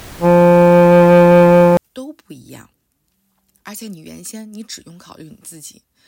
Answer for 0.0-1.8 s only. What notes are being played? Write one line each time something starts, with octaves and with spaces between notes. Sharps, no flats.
F3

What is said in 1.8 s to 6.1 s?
都不一样。而且你原先你只用考虑你自己，